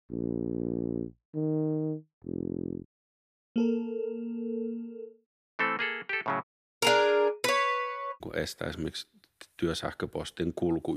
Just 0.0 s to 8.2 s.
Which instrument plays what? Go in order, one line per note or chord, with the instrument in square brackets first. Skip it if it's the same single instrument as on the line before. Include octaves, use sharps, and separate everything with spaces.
[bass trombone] A#1
D#3
F1
[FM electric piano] A#3 A4 A#4
[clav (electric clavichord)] E3 A3 C4 A4
A#3 G#4 A4
G4 A4
A2 C#3 F#3
[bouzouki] D4 G#4 A#4
B4 C#5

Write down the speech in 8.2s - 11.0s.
kuin estää esimerkiksi työsähköpostin kulku